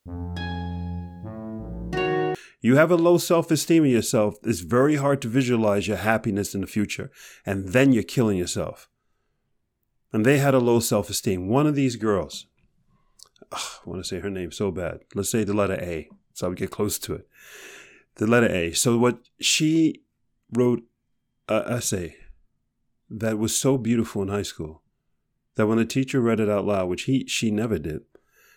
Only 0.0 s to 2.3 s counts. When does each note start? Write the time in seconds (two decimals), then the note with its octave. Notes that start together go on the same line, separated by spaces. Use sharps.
0.06 F2
0.36 G#5
1.23 A2
1.60 A#1
1.93 D#3 F#4 C#5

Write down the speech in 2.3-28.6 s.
You have a low self esteem of yourself. It's very hard to visualize your happiness in the future, and then you're killing yourself. And they had a low self esteem. One of these girls, oh, I want to say her name so bad. Let's say the letter A, so I would get close to it. The letter A. So what she wrote a essay that was so beautiful in high school that when the teacher read it out loud, which he she never did,